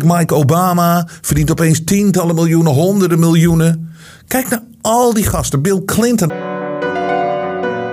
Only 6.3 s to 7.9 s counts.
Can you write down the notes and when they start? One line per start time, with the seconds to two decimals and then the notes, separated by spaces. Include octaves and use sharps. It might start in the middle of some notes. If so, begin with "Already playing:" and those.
Already playing: D3 F#3 B4
6.41 D3
6.61 D3
6.82 F#2 B4
6.95 F5
7.02 D3
7.09 F#5
7.22 D3
7.43 F#2
7.63 A#2 B4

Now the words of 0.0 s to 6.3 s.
Mike Obama verdient opeens tientallen miljoenen, honderden miljoenen. Kijk naar al die gasten. Bill Clinton